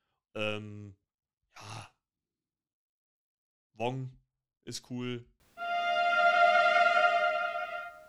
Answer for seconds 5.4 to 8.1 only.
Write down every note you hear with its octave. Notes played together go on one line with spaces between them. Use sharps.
D#5 F5